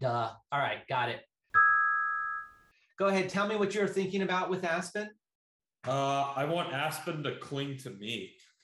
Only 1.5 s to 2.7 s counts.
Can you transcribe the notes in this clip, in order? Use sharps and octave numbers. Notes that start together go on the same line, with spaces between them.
D#6 E6 G#6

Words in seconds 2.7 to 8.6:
Go ahead. Tell me what you're thinking about with Aspen. Uh, I want Aspen to cling to me,